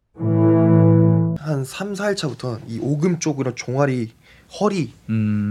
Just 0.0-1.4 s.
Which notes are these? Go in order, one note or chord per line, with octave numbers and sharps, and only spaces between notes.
A2 E3